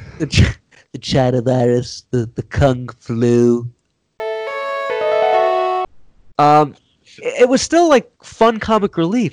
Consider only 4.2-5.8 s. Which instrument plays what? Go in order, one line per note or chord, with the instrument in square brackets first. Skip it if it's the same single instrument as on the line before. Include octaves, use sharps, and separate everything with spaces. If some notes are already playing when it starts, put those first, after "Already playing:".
Already playing: [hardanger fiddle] A4 [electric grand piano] E5
[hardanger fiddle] C#5
[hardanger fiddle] A4 [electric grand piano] B4
[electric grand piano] D#5
E5
F#5
[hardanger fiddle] F#4 [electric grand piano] E5